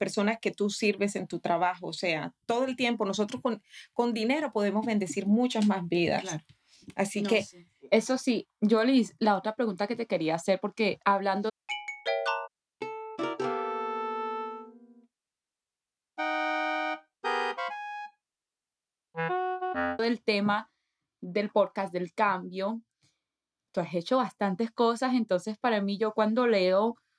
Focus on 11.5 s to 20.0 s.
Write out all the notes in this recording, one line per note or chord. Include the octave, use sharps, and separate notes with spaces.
G#5 C#7 D7 F#7
C#7
A#4 C#5 E5 G5
A5 A#5 C6 D6 F#6
A4
E4 F#4 A#4 D5
A#3 B3 G4 A4
D#4 F#5 G5
B3 G4 G#4 A#4 D#6 G6
C5 F5 B5 C#6
G#5
E3
F#4
F#4
F2